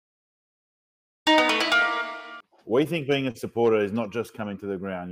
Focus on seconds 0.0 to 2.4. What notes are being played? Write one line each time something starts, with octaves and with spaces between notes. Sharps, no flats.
D#4
B3
A3
E4
A#3